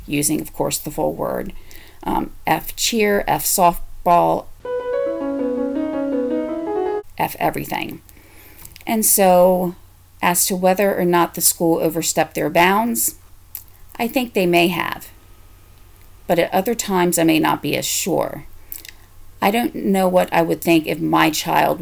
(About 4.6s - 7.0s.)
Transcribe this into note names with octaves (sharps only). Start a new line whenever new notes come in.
B4
B4
C#5
E4
C#4
B3
C#4
D#4
C#4
B3
D#4
E4
G#4
F#4
G#4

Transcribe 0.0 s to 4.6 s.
using, of course, the full word, um, F cheer, F softball,